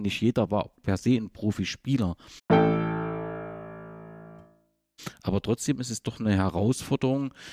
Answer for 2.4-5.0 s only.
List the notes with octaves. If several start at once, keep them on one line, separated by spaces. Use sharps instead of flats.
A1 A4 G5